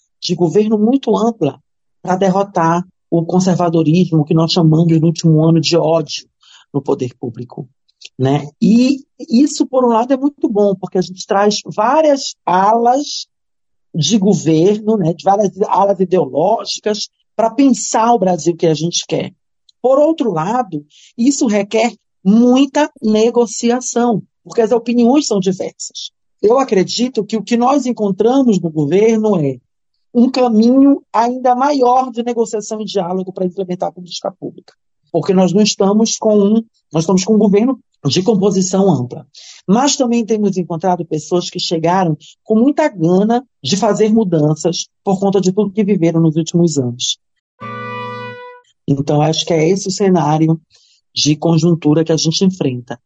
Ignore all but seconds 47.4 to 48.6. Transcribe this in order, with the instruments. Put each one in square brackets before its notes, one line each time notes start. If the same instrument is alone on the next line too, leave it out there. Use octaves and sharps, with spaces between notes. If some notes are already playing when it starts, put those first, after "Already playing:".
[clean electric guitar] A#2 G#3 C#5 [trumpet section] B4 [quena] D6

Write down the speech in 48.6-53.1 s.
Então, acho que é esse o cenário de conjuntura que a gente enfrenta.